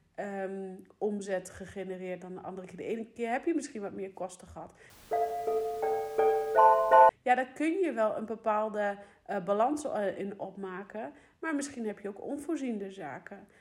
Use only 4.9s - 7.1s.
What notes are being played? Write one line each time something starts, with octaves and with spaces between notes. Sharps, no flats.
A4 D5 F5
A4 D5 F5
A4 D5 G5
A4 D5 G5
C5 E5 A5 C6
C5 E5 A5 C6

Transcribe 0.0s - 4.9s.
um, omzet gegenereerd dan de andere keer. De ene keer heb je misschien wat meer kosten gehad.